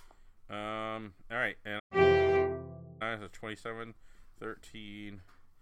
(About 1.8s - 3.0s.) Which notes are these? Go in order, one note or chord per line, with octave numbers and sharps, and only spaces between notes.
F2 C3 E3 G4